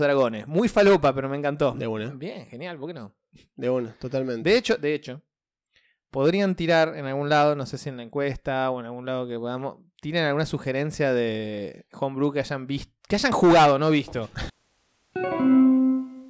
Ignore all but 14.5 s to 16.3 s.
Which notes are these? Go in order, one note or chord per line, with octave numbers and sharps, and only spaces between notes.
F#4
C#5
E4
C4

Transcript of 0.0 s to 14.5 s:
Dragones. Muy falopa, pero me encantó. De una. Bien, genial, ¿por qué no? De una, totalmente. De hecho, de hecho, podrían tirar en algún lado, no sé si en la encuesta o en algún lado que podamos, tiren alguna sugerencia de Homebrew que hayan visto, que hayan jugado, no visto,